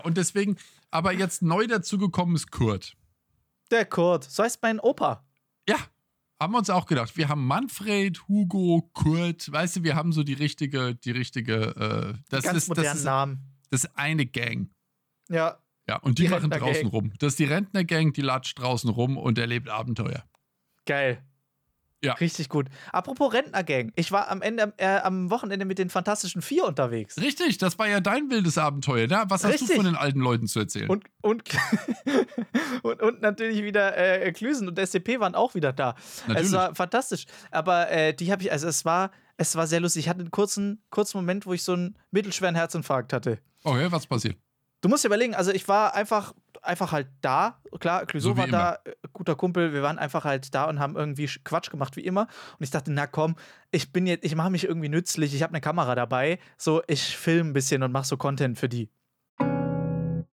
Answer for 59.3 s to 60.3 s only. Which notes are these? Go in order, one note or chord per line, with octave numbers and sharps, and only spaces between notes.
E2 C3 B3 C#4 D4 B5